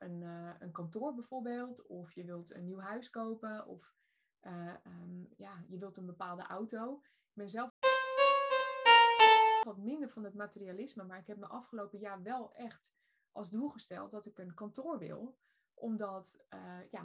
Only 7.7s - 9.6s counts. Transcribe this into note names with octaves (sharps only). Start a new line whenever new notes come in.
C5
C#5
C5
A#4
A4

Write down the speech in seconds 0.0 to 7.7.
een, uh, een kantoor bijvoorbeeld, of je wilt een nieuw huis kopen, of um, ja, je wilt een bepaalde auto. Ik ben zelf